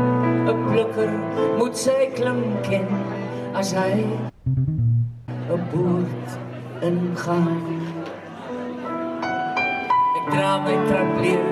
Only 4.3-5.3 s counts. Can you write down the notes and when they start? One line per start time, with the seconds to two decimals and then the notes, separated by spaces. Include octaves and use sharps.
4.46 C3
4.57 C3
4.68 D#3
4.78 A#2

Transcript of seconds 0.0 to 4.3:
'n Plukker moet sy klim ken as hy